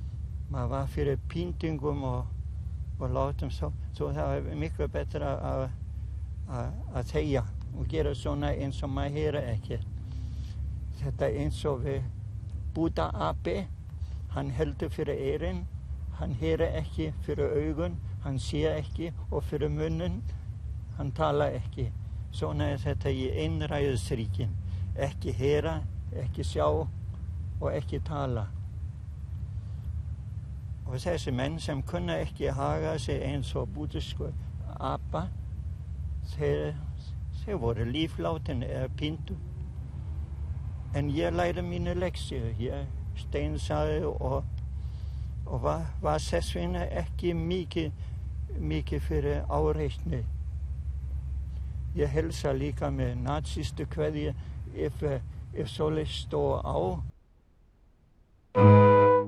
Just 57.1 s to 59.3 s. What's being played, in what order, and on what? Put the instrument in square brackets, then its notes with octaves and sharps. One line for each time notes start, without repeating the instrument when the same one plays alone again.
[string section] G#2 [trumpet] B4